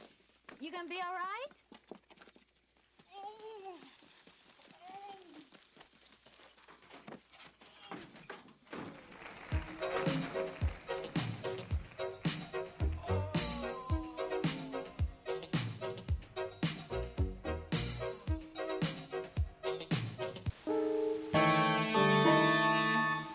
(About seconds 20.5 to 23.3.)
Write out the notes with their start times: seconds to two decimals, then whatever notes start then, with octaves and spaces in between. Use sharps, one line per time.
20.67 D#4 G#4 A4
21.34 D#3 E3 A3 C#5 D#5 G5 E6
21.95 D3 G3 A4 A5 C#6 D#6
22.25 D#3 E4 D#5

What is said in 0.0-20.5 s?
You gonna be all right? Hey